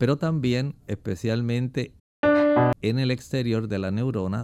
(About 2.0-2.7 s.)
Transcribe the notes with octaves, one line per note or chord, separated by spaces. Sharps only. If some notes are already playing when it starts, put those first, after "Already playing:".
D4
B2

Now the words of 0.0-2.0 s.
pero también especialmente